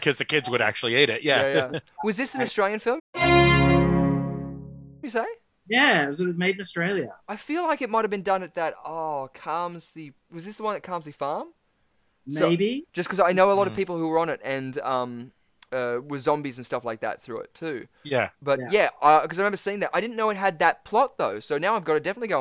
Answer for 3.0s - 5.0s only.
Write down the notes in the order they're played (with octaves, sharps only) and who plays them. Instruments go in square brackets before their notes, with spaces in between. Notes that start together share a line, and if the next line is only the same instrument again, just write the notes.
[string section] C#2 C#3 F3 F4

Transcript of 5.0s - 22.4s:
You say? Yeah, it was, it was made in Australia. I feel like it might have been done at that. Oh, calms the. Was this the one at Calmsley Farm? So- Maybe. Just because I know a lot of Mm. people who were on it and um, uh, were zombies and stuff like that through it too. yeah. But Yeah. yeah, because I remember seeing that. I didn't know it had that plot though, so now I've got to definitely go